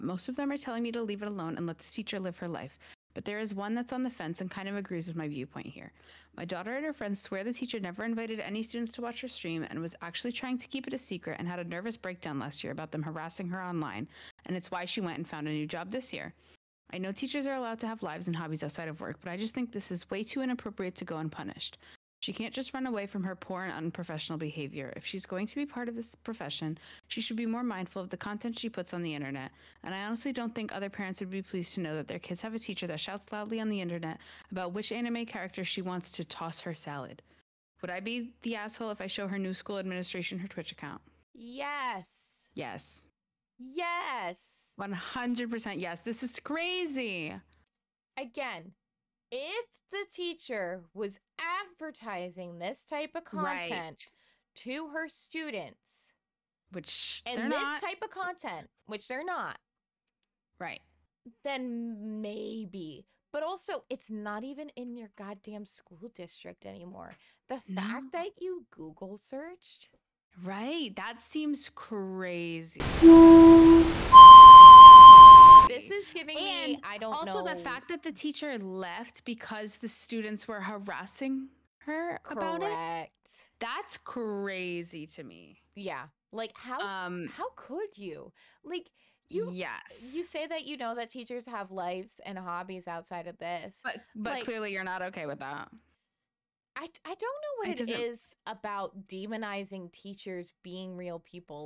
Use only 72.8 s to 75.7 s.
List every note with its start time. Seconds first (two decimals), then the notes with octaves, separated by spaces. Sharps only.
73.03 E4
74.14 C6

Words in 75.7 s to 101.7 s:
this is giving me I don't know. also know. the fact that the teacher left because the students were harassing her about it. That's crazy to me. Yeah. Like how Um how could you? Like you yes. you say that you know that teachers have lives and hobbies outside of this. but but like- clearly you're not okay with that. I, I don't know what It it about demonizing teachers being real people.